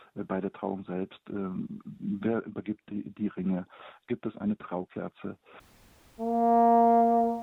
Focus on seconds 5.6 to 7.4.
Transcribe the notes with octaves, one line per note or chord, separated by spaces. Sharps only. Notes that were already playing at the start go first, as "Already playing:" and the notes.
A#3